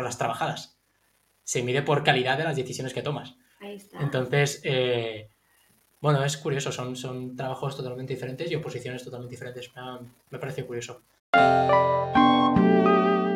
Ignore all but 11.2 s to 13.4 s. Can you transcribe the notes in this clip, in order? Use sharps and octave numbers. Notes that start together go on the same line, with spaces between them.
F2 C3 F5
D5 B5
B3 D4 G5 C6 C#6
F#3 A3 G4
D#6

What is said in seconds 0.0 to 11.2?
horas trabajadas, se mide por calidad de las decisiones que tomas. Ahí está. Entonces, eh, bueno, es curioso, son, son trabajos totalmente diferentes y oposiciones totalmente diferentes. Me, parece curioso.